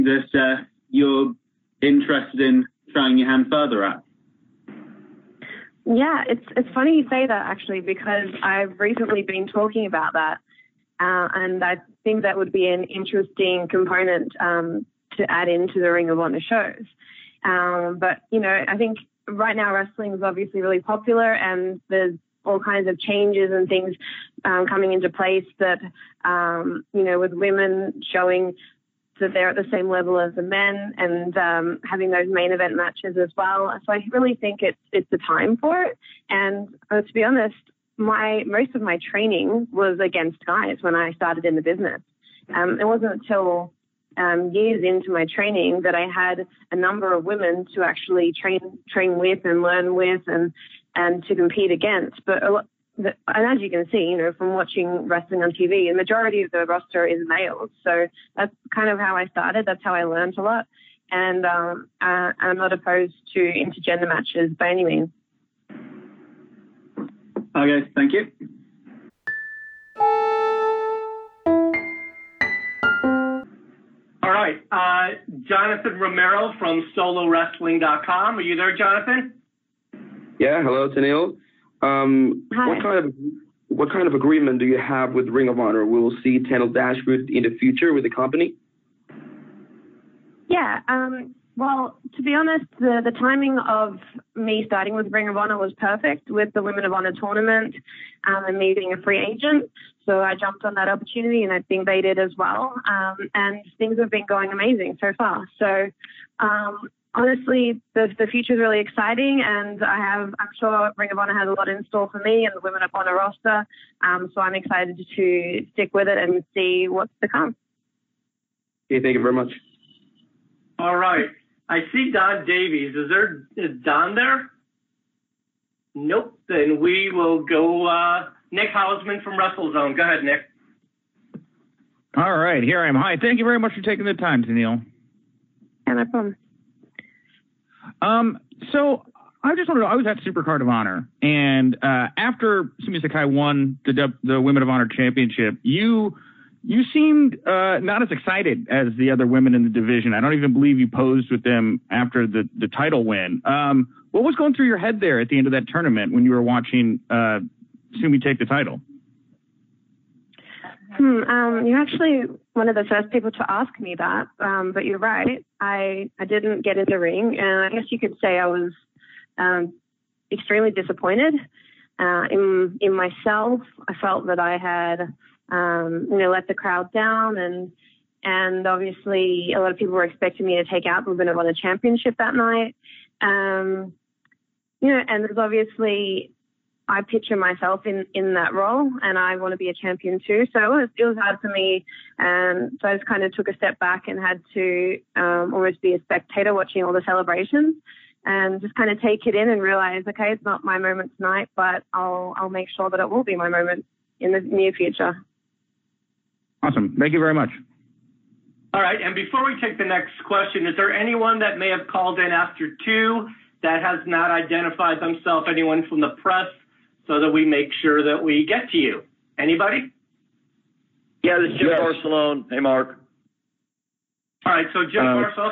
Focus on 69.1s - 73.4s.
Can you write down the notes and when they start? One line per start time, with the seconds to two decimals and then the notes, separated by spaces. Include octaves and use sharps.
69.27 A6
70.00 A4 G#5
71.46 E4
71.74 C7
72.41 B6
72.83 F6
73.03 C4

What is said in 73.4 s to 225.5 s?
All right, uh, Jonathan Romero from SoloWrestling.com. Are you there, Jonathan? Yeah, hello, Tennille. Um, Hi. What kind of what kind of agreement do you have with Ring of Honor? Will see Tennille Dashwood in the future with the company? Yeah. Um, well, to be honest, the, the timing of me starting with Ring of Honor was perfect with the Women of Honor tournament um, and me being a free agent. So I jumped on that opportunity and I think they did as well. Um, and things have been going amazing so far. So um, honestly, the, the future is really exciting, and I have, I'm sure Ring of Honor has a lot in store for me and the Women of Honor roster. Um, so I'm excited to stick with it and see what's to come. Okay, thank you very much. All right. I see Don Davies. Is there is Don there? Nope. Then we will go uh, Nick Hausman from WrestleZone. Go ahead, Nick. All right, here I am. Hi, thank you very much for taking the time, Tennille. Yeah, no problem. Um, so I just want to know, I was at Supercard of Honor, and uh, after Sumi Sakai won the the Women of Honor Championship, you you seemed uh, not as excited as the other women in the division. I don't even believe you posed with them after the the title win. Um, what was going through your head there at the end of that tournament when you were watching uh, Sumi take the title? Hmm, um, you're actually one of the first people to ask me that, um, but you're right. I I didn't get in the ring, and I guess you could say I was um, extremely disappointed uh, in in myself. I felt that I had um, you know let the crowd down, and and obviously a lot of people were expecting me to take out the Women of Honor Championship that night. Um, you know, and there's obviously I picture myself in, in that role and I want to be a champion too. So it was, it was hard for me. And so I just kind of took a step back and had to um, almost be a spectator watching all the celebrations and just kind of take it in and realize, okay, it's not my moment tonight, but I'll, I'll make sure that it will be my moment in the near future. Awesome. Thank you very much. All right, and before we take the next question, is there anyone that may have called in after two that has not identified themselves? Anyone from the press? So that we make sure that we get to you. Anybody? Yeah, this is Jim yes. Varsallone. Hey, Mark. All right, so Jim uh, Varsallone.